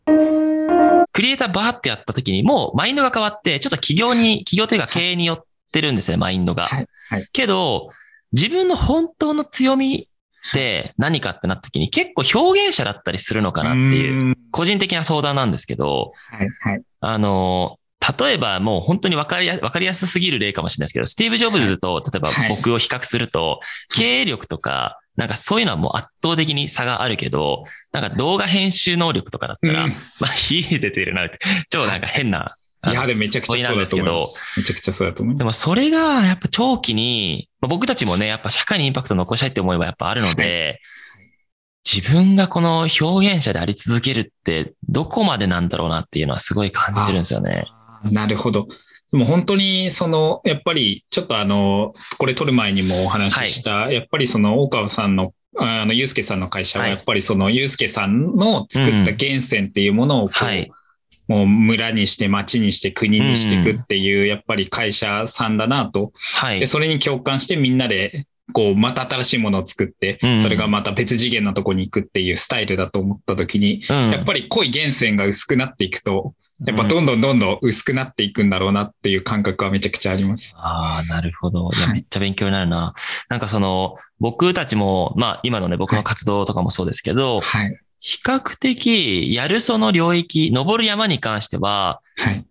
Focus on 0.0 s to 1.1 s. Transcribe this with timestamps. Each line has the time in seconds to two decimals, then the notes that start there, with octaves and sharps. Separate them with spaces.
0.07 D#4
0.69 F4
0.79 D#4
0.89 F4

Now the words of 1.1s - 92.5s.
クリエイターバーってやった時にもうマインドが変わって、ちょっと企業に、企業というか経営によってるんですね、マインドが。はい。はい。けど、自分の本当の強みって何かってなった時に結構表現者だったりするのかなっていう、うん。個人的な相談なんですけど、はい。はい。あの、例えばもう本当にわかりやわかりやすすぎる例かもしれないですけど、スティーブ・ジョブズと例えばはい僕を比較すると、経営力とか、なんかそういうのはもう圧倒的に差があるけど、なんか動画編集能力とかだったら、うんまあ、秀でてるなって、超なんか変な。いや、でもめちゃくちゃそうだと思います。めちゃくちゃそうだと思いまでもそれがやっぱ長期に、まあ僕たちもね、やっぱ社会にインパクトを残したいって思いはやっぱあるので、自分がこの表現者であり続けるってどこまでなんだろうなっていうのはすごい感じてるんですよね。す。なるほど。でも本当に、その、やっぱり、ちょっとあの、これ撮る前にもお話しした、やっぱりその、大川さんの、あの、ゆうすけさんの会社は、はいやっぱりその、ゆうすけさんの作った源泉っていうものをこう、はいもう村にして町にして国にしていくっていう、やっぱり会社さんだなと。はいで、。それに共感してみんなで、こう、また新しいものを作ってう、んそれがまた別次元のとこに行くっていうスタイルだと思った時に、うんやっぱり濃い源泉が薄くなっていくと、やっぱどんどんどんどん薄くなっていくんだろうなっていう感覚はめちゃくちゃあります。ああ、なるほど。いや、はいめっちゃ勉強になるな。なんかその、僕たちも、まあ今のね、僕の活動とかもそうですけど、はい。比較的、やるその領域、登る山に関しては、はい。